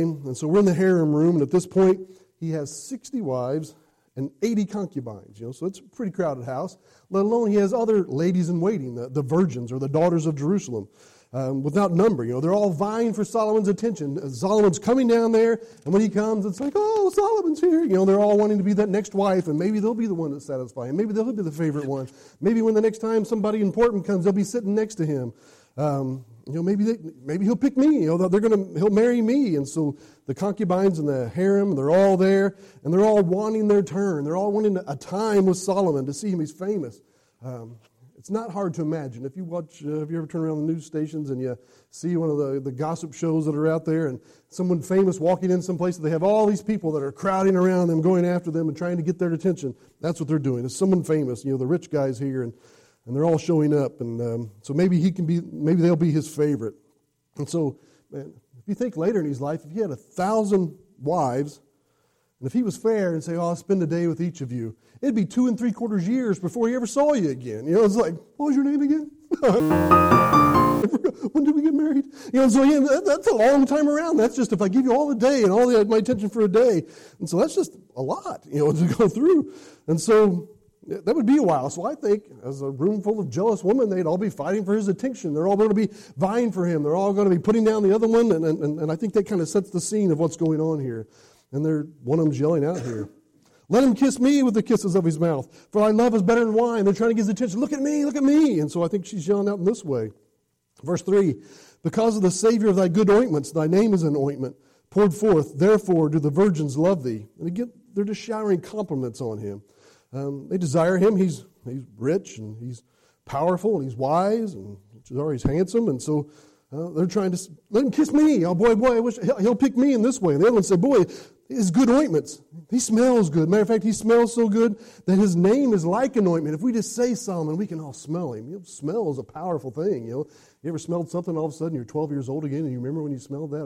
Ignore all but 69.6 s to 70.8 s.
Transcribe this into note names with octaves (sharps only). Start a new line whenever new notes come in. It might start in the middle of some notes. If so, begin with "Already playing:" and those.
Already playing: D#3
F2
F2 D#6
F1 D6
D3 D6
A#1 C6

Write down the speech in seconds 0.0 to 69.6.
And so we're in the harem room, and at this point, he has 60 wives and 80 concubines, you know, so it's a pretty crowded house, let alone he has other ladies in waiting, the, the virgins or the daughters of Jerusalem, um, without number. You know, they're all vying for Solomon's attention. Uh, Solomon's coming down there, and when he comes, it's like, oh, Solomon's here. You know, they're all wanting to be that next wife, and maybe they'll be the one that satisfies him. Maybe they'll be the favorite one. Maybe when the next time somebody important comes, they'll be sitting next to him. Um, you know, maybe they, maybe he'll pick me. You know, they're gonna he'll marry me. And so the concubines and the harem, they're all there, and they're all wanting their turn. They're all wanting a time with Solomon to see him. He's famous. Um, it's not hard to imagine. If you watch, uh, if you ever turn around the news stations and you see one of the, the gossip shows that are out there, and someone famous walking in some place, they have all these people that are crowding around them, going after them, and trying to get their attention. That's what they're doing. It's someone famous. You know, the rich guys here, and and they're all showing up, and um, so maybe he can be, maybe they'll be his favorite. And so, man, if you think later in his life, if he had a thousand wives, and if he was fair and say, "Oh, I'll spend a day with each of you," it'd be two and three quarters years before he ever saw you again. You know, it's like, "What was your name again?"